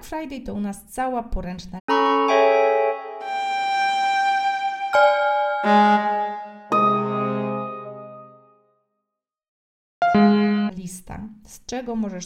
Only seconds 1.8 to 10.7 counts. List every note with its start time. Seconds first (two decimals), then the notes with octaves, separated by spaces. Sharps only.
1.88 C#4 A4 A#5 B5 C#6
2.06 C#6
2.28 G#4 A4 C#5 E5 G5 G#5
3.26 G5
4.93 D5 G#5 F6
5.64 G#3
6.72 C3 G#3 D#5
10.02 F5
10.14 G#3